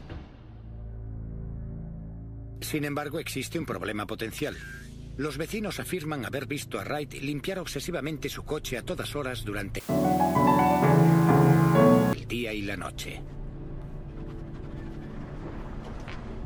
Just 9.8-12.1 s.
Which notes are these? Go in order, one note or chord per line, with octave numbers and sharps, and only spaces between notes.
E2 D3 F#3 C#4 E5
F#5
G#5
E2 D3 F#3 C#4 B5
A5
F#5
D5
D2 C#3 E3
D2 C#3 E3
B1 B2 A3 C#5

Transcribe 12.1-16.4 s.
el día y la noche.